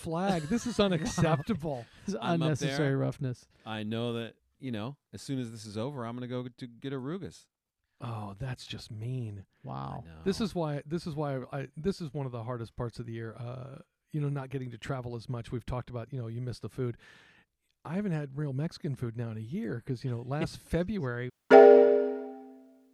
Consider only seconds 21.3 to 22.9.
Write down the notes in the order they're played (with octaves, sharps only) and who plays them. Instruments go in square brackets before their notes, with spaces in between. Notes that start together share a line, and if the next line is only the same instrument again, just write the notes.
[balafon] C4 G#4 A#4 D5 E5 G5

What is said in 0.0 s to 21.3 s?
flag. This is unacceptable. This is I'm up unnecessary there. roughness. I know that you know. As soon as this is over, I'm going to go to get arugas. oh, that's just mean. Wow. This is why. This is why. I. This is one of the hardest parts of the year. Uh, you know, not getting to travel as much. We've talked about. You know, you miss the food. I haven't had real Mexican food now in a year because you know last February